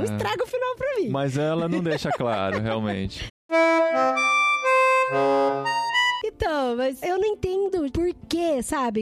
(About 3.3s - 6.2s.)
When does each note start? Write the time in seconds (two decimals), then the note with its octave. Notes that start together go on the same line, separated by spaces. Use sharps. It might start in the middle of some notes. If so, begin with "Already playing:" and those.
3.52 E4
3.93 C4
4.16 D6
4.64 C5
5.10 C#3
5.65 A#5
5.94 B5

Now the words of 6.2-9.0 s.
Então, mas eu não entendo por quê, sabe?